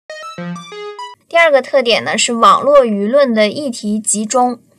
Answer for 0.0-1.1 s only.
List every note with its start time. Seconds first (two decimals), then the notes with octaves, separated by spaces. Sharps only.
0.10 D#5
0.23 E6
0.38 F3
0.56 D6
0.72 G#4
0.99 B5